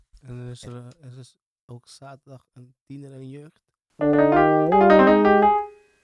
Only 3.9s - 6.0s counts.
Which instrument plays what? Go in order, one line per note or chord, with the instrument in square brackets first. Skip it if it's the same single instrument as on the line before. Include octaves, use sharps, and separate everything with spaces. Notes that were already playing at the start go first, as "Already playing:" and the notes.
[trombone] D3 [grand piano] D4
[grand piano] D4
D#4
F4
[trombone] D#3 [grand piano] G4
[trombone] G3 [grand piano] G#4
[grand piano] F4
D#4
C4
[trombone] G#3 [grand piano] D#4
[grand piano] G4
G#4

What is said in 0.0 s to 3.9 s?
En er is, er, er is ook zaterdag een tiener en jeugd.